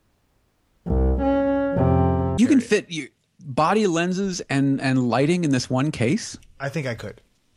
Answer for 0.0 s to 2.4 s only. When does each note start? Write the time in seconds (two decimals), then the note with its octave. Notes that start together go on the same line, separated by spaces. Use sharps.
0.86 C2
1.23 C#4
1.73 F2 C3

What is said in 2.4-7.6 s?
you can it. fit your body lenses and and lighting in this one case? I think I could.